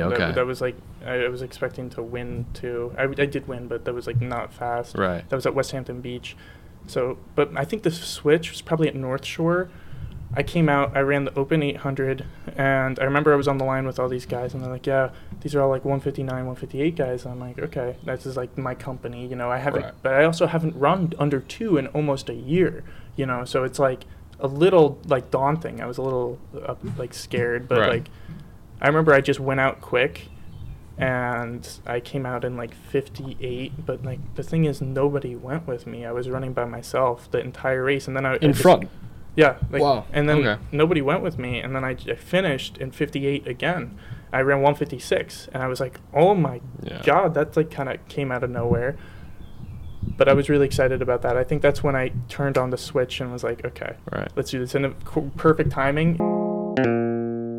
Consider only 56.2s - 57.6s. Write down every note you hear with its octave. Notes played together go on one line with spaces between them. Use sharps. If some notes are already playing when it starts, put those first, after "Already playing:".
Already playing: F3 G#3
C3
A#2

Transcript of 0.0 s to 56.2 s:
That- Okay. That, was like I, I was expecting to win too. I, I did win, but that was like not fast. Right. That was at Westhampton Beach. So, but I think the switch was probably at North Shore. I came out, I ran the open 800, and I remember I was on the line with all these guys, and they're like, "Yeah, these are all like 159, 158 guys." I'm like, "Okay, this is like my company, you know. I haven't, Right. but I also haven't run under two in almost a year, you know. So it's like a little like daunting. I was a little uh, like scared, but Right. like I remember I just went out quick and I came out in like 58. But like the thing is, nobody went with me. I was running by myself the entire race, and then I I in just- front Yeah, like, Wow, And then okay. nobody went with me, and then I finished in 58 again. I ran 156, and I was like, oh my Yeah. god, that like kind of came out of nowhere. But I was really excited about that. I think that's when I turned on the switch and was like, okay, right let's do this. And co- perfect timing.